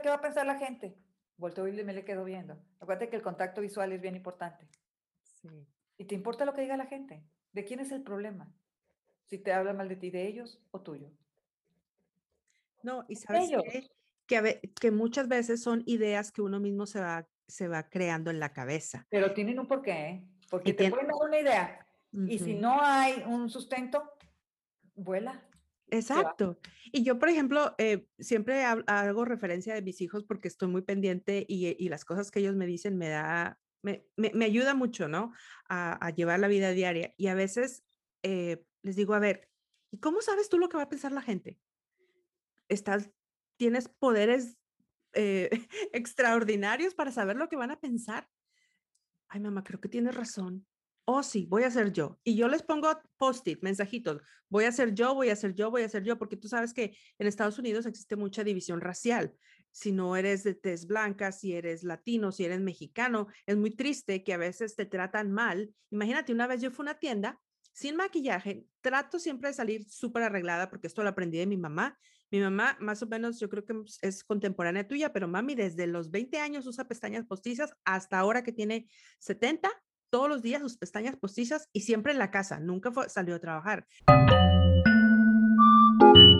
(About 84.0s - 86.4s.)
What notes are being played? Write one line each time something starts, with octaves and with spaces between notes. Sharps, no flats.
D1 C3 D5 F#5 D#6
F2 F#3 C5 F#7
A3 A#3 F#6
D6
C4 F4 G#4 G#5
F#2 A#2 F#7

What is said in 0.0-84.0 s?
qué va a pensar la gente? Vuelto y me le quedo viendo. Acuérdate que el contacto visual es bien importante. Sí. ¿Y te importa lo que diga la gente? ¿De quién es el problema? Si te habla mal de ti, de ellos o tuyo. No, y sabes que, que muchas veces son ideas que uno mismo se va, se va creando en la cabeza. Pero tienen un porqué, ¿eh? porque te pueden dar una idea y si no hay un sustento, vuela. Exacto. Y yo, por ejemplo, eh, siempre hago referencia de mis hijos porque estoy muy pendiente y, las cosas que ellos me dicen me da, me, me, ayuda mucho, ¿no? A, llevar la vida diaria. Y a veces eh, les digo, a ver, ¿y cómo sabes tú lo que va a pensar la gente? Tienes poderes eh, extraordinarios para saber lo que van a pensar. Ay, mamá, creo que tienes razón oh sí, voy a ser yo. Y yo les pongo post-it, mensajitos, voy a ser yo, voy a ser yo, voy a ser yo, porque tú sabes que en Estados Unidos existe mucha división racial. Si no eres de tez blanca, si eres latino, si eres mexicano, es muy triste que a veces te tratan mal. Imagínate, una vez yo fui a una tienda sin maquillaje, trato siempre de salir súper arreglada porque esto lo aprendí de mi mamá. Mi mamá, más o menos, yo creo que es contemporánea tuya, pero mami desde los 20 años usa pestañas postizas hasta ahora que tiene 70, todos los días sus pestañas postizas y siempre en la casa, nunca salió a trabajar,